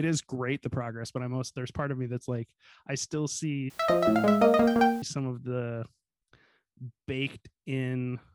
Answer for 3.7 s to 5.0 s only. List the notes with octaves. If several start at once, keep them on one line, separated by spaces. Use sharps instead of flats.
E5
F3 D#5
A2 E5
F5
G#3 E5
A#3 D#5
D#5
A#3
G5
A#3
G5